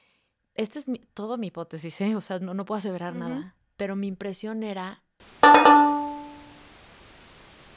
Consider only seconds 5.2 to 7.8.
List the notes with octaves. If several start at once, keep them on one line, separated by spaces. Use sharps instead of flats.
D4
D#4
D4